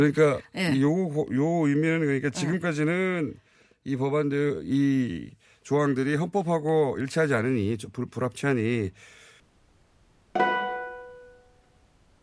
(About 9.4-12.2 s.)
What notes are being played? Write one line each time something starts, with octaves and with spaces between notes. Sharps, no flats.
B4 F#5